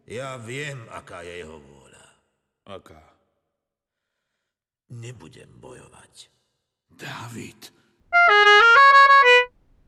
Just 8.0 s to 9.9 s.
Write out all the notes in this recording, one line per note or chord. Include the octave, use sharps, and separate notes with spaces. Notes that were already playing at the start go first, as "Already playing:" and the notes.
F5
G#4
G#4
A#4
C#5
C#5
C#5
B4